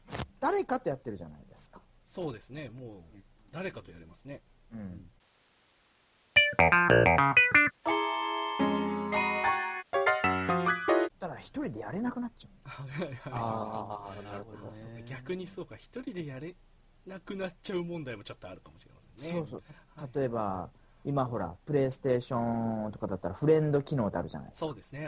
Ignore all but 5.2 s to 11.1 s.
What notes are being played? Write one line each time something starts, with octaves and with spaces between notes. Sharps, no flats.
D5
E2
F3
A#1
E2
C#3
B4
D4
E4 G#4 A5 A#5 C6 D6 C#7
F2 G#3 C#4
F#4 D#5 A#5 B5 C7 D#7
G5 A#5 C#6 F#6 G#6 A6
G4 C#5 F5
D#5 F#5 C6 F6 A6 C7
F#2 F#5 E6 B6 E7
F3 F4 F#4 F5 D#6
D6 D#6 F#6 G#6 B6
E4 F4 G4 A4 C#5 D#5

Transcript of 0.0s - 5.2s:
誰かとやってるじゃないですか。そうですね、もう誰かとやれますね。うん。